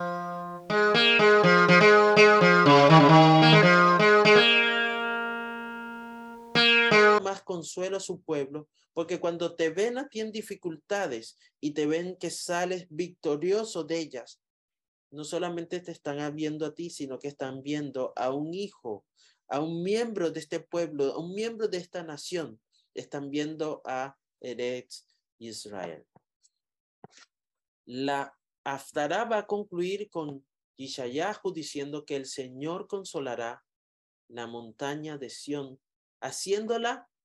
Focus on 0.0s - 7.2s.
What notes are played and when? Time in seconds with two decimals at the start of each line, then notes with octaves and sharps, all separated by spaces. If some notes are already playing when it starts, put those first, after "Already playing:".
Already playing: F3
0.70 G#3
0.94 A#3
1.19 G#3
1.43 F3
1.68 F3
1.81 G#3
2.16 G#3
2.41 F3
2.66 C#3
2.90 D#3
3.00 C#3
3.09 D#3
3.42 A#3
3.52 G#3
3.63 F3
3.99 G#3
4.25 G#3
4.35 A#3
6.55 A#3
6.91 G#3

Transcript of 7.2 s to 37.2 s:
más consuelo a su pueblo, porque cuando te ven a ti en dificultades y te ven que sales victorioso de ellas, no solamente te están viendo a ti, sino que están viendo a un hijo, a un miembro de este pueblo, a un miembro de esta nación. Están viendo a Eretz Israel. La Aftará va a concluir con Yishayahu diciendo que el Señor consolará la montaña de Sión, haciéndola